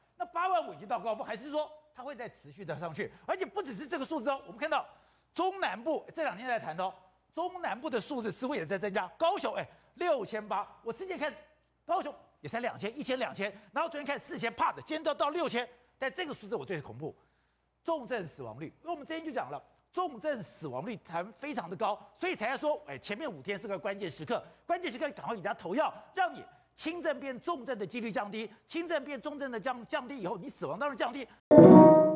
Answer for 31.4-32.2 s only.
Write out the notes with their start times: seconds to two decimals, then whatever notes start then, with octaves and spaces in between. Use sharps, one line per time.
31.51 D4
31.58 E3
31.64 F#3
31.71 D#4